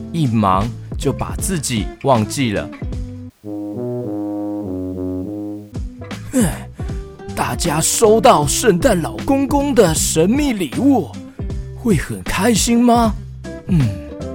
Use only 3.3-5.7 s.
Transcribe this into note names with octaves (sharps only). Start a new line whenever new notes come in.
G#2
B2
G#2
F#2
F#2
G#2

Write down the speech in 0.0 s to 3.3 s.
一忙就把自己忘记了。